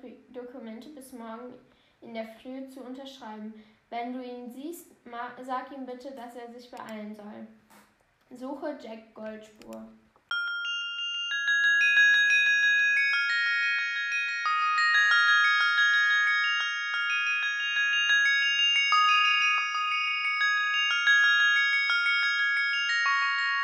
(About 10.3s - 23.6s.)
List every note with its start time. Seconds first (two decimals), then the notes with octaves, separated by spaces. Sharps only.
10.31 F6
10.48 F6
10.65 F7
10.81 F7
10.98 F7
11.14 F7
11.31 G#6
11.48 G#6
11.64 G#6
11.81 D#7
11.97 G#6
12.14 G#6
12.30 D#7
12.46 G#6
12.63 G#6
12.79 G#6
12.97 C#7
13.13 F6
13.30 A#6
13.46 F6
13.63 D#7
13.79 G#6
13.96 G#6
14.12 D#7
14.28 A#6
14.46 D#6
14.62 D#6
14.78 A#6
14.94 G#6
15.11 F6
15.28 G#6
15.44 C#7
15.61 F6
15.78 G#6
15.94 G#6
16.10 G#6
16.27 C#7
16.44 F7
16.60 F6
16.77 F6
16.94 F6
17.10 D#7
17.27 D#7
17.43 G#6
17.60 F7
17.76 G#6
17.93 F7
18.09 G#6
18.25 C#7
18.42 F7
18.59 F7
18.76 C#7
18.92 D#6
19.09 D#7
19.25 D#7
19.42 D#7
19.58 D#6
19.75 D#6
19.92 C#7
20.08 C#7
20.25 C#7
20.41 G#6
20.57 G#6
20.74 F7
20.91 F6
21.07 G#6
21.24 F6
21.40 G#6
21.56 C#7
21.73 C#7
21.90 F6
22.06 C#7
22.23 G#6
22.39 G#6
22.57 C#7
22.73 F7
22.89 A#6
23.06 C#6
23.22 C#6
23.38 A#6